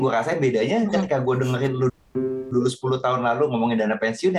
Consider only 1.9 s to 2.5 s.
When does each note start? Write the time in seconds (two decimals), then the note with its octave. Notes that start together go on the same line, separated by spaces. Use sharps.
2.15 C3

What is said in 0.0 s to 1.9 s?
gue rasain bedanya Hmm. ketika gue dengerin lu